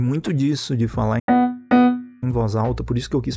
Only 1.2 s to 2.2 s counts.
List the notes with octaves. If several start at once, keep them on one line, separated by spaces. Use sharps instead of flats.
B3
B3